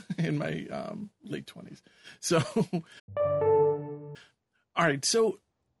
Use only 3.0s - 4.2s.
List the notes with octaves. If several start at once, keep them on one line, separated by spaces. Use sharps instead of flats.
G2
D5
D3
D3 A4
D3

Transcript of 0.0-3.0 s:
in my um, late 20s. So,